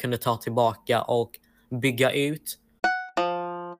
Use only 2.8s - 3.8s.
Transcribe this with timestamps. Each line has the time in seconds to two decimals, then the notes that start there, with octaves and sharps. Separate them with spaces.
2.84 F#5
3.17 F3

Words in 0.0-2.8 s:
kunde ta tillbaka och bygga ut.